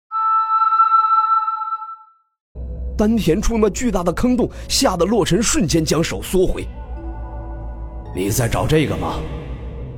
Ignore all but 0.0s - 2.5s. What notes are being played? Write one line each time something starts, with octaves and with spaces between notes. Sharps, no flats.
A5 E6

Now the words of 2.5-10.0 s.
丹田处那巨大的坑洞吓得洛尘瞬间将手缩回。你在找这个吗？